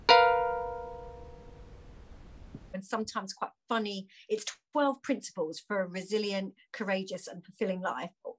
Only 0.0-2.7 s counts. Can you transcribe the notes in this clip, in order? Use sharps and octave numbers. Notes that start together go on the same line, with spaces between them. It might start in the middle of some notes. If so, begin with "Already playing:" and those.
A#4 B4 F5